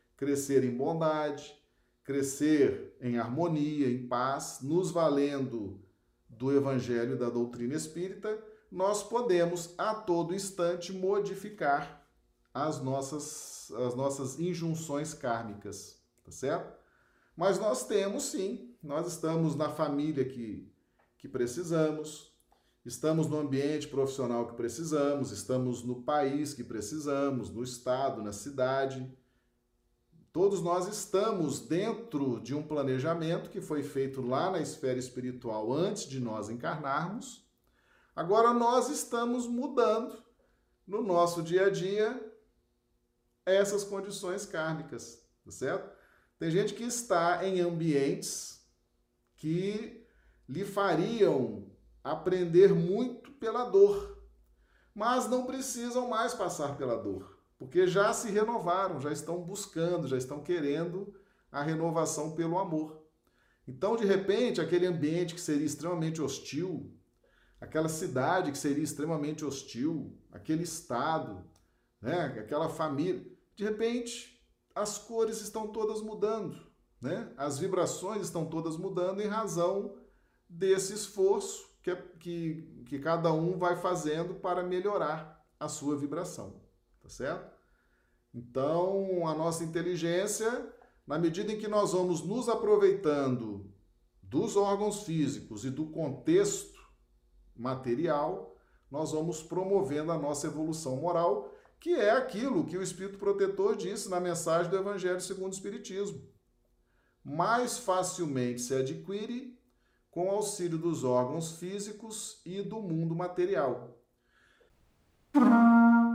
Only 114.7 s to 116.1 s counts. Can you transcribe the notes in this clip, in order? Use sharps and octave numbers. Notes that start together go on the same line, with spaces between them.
D4
B3
G#3
A#3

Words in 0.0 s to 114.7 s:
crescer em bondade, crescer em harmonia, em paz, nos valendo do Evangelho e da doutrina espírita, nós podemos a todo instante modificar as nossas, as nossas injunções kármicas, tá certo? Mas nós temos sim, nós estamos na família que, que precisamos, Estamos no ambiente profissional que precisamos, estamos no país que precisamos, no estado, na cidade. Todos nós estamos dentro de um planejamento que foi feito lá na esfera espiritual antes de nós encarnarmos. Agora nós estamos mudando no nosso dia a dia essas condições kármicas, tá certo? Tem gente que está em ambientes que lhe fariam aprender muito pela dor, mas não precisam mais passar pela dor, porque já se renovaram, já estão buscando, já estão querendo a renovação pelo amor. Então, de repente, aquele ambiente que seria extremamente hostil, aquela cidade que seria extremamente hostil, aquele estado, né, aquela família, de repente, as cores estão todas mudando, né? As vibrações estão todas mudando em razão desse esforço que, que, que cada um vai fazendo para melhorar a sua vibração, tá certo? Então, a nossa inteligência, na medida em que nós vamos nos aproveitando dos órgãos físicos e do contexto material, nós vamos promovendo a nossa evolução moral, que é aquilo que o Espírito Protetor disse na mensagem do Evangelho segundo o Espiritismo. Mais facilmente se adquire com auxílio dos órgãos físicos e do mundo material.